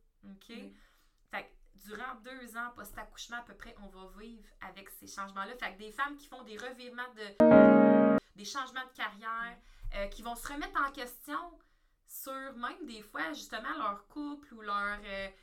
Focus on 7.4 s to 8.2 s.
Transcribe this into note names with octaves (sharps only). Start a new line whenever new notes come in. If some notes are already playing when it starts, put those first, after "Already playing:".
Already playing: A#3 D#4
G#3 C#4